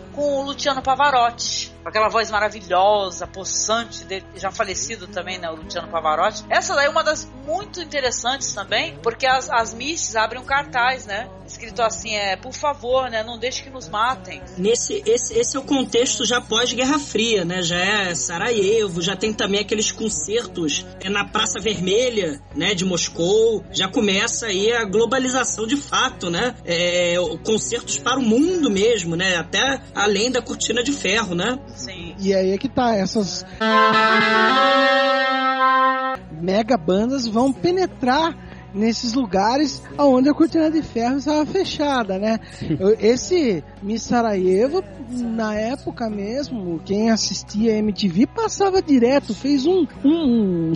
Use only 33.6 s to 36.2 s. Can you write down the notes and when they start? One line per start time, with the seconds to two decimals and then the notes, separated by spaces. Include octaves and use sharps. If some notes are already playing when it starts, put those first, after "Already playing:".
Already playing: A3
33.72 C5
33.93 A3 A4
34.09 F#4
34.14 G#4
34.21 A3
34.34 F#4
34.49 C4
34.56 C#5
35.59 C5